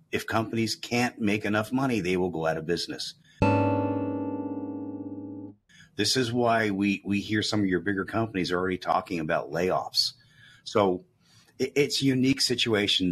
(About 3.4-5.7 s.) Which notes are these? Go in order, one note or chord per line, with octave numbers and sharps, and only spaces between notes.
G#2 A#3 C#4 D4 B4 A5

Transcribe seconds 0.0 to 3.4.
if companies can't make enough money, they will go out of business.